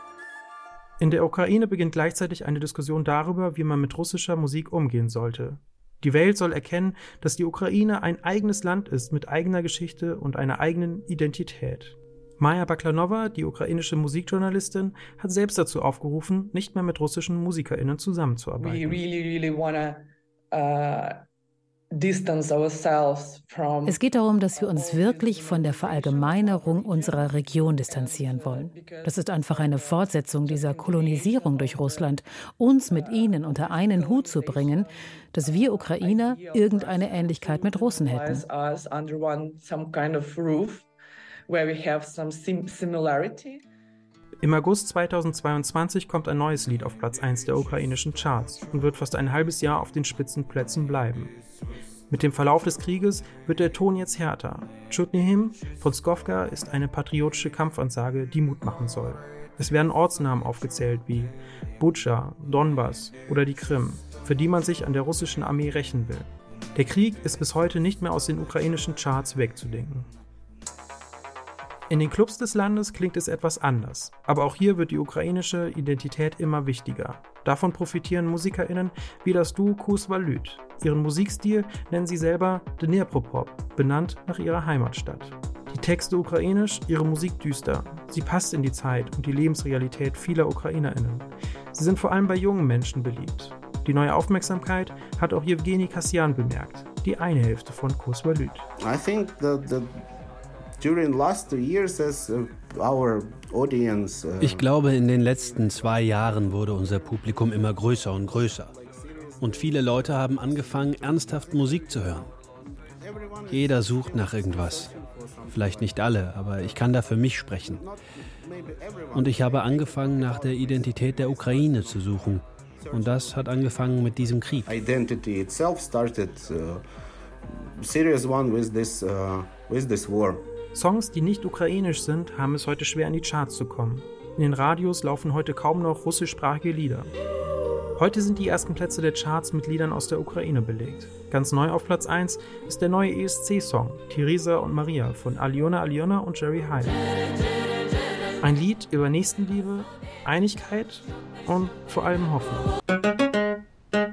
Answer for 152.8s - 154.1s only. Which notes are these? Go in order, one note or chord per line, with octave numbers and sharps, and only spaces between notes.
F#3
G#3
C#4
G#3
G#3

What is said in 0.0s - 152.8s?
In der Ukraine beginnt gleichzeitig eine Diskussion darüber, wie man mit russischer Musik umgehen sollte. Die Welt soll erkennen, dass die Ukraine ein eigenes Land ist mit eigener Geschichte und einer eigenen Identität. Maja Baklanova, die ukrainische Musikjournalistin, hat selbst dazu aufgerufen, nicht mehr mit russischen MusikerInnen zusammenzuarbeiten. We really, really wanna, uh es geht darum, dass wir uns wirklich von der Verallgemeinerung unserer Region distanzieren wollen. Das ist einfach eine Fortsetzung dieser Kolonisierung durch Russland, uns mit ihnen unter einen Hut zu bringen, dass wir Ukrainer irgendeine Ähnlichkeit mit Russen hätten. Im August 2022 kommt ein neues Lied auf Platz 1 der ukrainischen Charts und wird fast ein halbes Jahr auf den Spitzenplätzen bleiben. Mit dem Verlauf des Krieges wird der Ton jetzt härter. Chutnihim von Skovka ist eine patriotische Kampfansage, die Mut machen soll. Es werden Ortsnamen aufgezählt wie Butscha, Donbass oder die Krim, für die man sich an der russischen Armee rächen will. Der Krieg ist bis heute nicht mehr aus den ukrainischen Charts wegzudenken. In den Clubs des Landes klingt es etwas anders, aber auch hier wird die ukrainische Identität immer wichtiger. Davon profitieren MusikerInnen wie das Duo Kusvalyt. Ihren Musikstil nennen sie selber Dnipropop, benannt nach ihrer Heimatstadt. Die Texte ukrainisch, ihre Musik düster. Sie passt in die Zeit und die Lebensrealität vieler UkrainerInnen. Sie sind vor allem bei jungen Menschen beliebt. Die neue Aufmerksamkeit hat auch Jewgeni Kassian bemerkt, die eine Hälfte von Kusvalyt. I think the, the Uh, uh, ich glaube, in den letzten zwei Jahren wurde unser Publikum immer größer und größer. Und viele Leute haben angefangen, ernsthaft Musik zu hören. Jeder sucht nach irgendwas. Vielleicht nicht alle, aber ich kann da für mich sprechen. Und ich habe angefangen, nach der Identität der Ukraine zu suchen. Und das hat angefangen mit diesem Krieg. Identity itself started uh, serious one with this uh, with this war. Songs, die nicht ukrainisch sind, haben es heute schwer in die Charts zu kommen. In den Radios laufen heute kaum noch russischsprachige Lieder. Heute sind die ersten Plätze der Charts mit Liedern aus der Ukraine belegt. Ganz neu auf Platz 1 ist der neue ESC-Song Theresa und Maria von Aliona Aliona und Jerry Hyde. Ein Lied über Nächstenliebe, Einigkeit und vor allem Hoffnung.